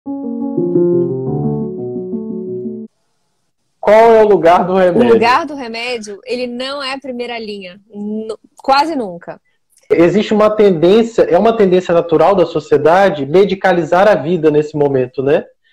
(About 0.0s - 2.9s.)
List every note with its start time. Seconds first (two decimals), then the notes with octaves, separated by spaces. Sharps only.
0.06 C#4
0.23 A#3
0.40 C#4
0.57 F3
0.75 F3
0.92 C3
1.09 C3
1.26 D2
1.43 A3
1.60 F#3
1.78 B2
1.95 F#3
2.12 A3
2.29 F#3
2.47 B2
2.64 A3